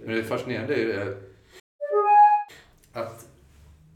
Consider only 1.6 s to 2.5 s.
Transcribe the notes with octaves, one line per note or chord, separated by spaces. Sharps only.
D5
G#4
G#5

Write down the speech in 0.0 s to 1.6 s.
Men det fascinerande är ju